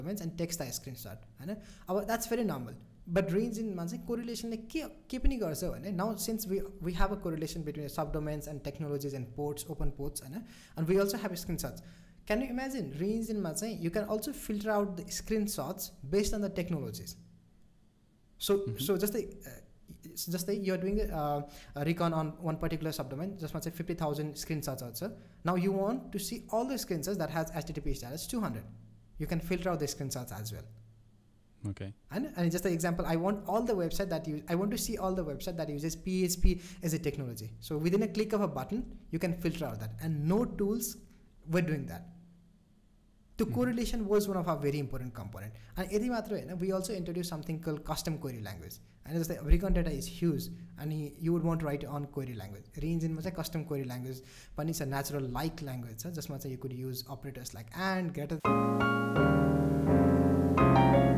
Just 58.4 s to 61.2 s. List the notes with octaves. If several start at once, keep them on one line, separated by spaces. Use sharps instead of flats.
A#2 G#3 C#4 C6 D#6
C#6 F6
D#2 C#3 G3 C#6 F6
F2 C#3 G3 C4
C2 C3 F3 G#3 C#4 C6 D#6
G5 A#5
C#5 F5